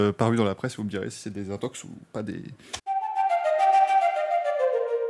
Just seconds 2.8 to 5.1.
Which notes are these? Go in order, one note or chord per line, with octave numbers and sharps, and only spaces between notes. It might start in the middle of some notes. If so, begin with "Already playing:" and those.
G5
A5
G5
F5
D#5
G5
G5
G5
F5
D#5
F5
D5
C5
A#4
A#4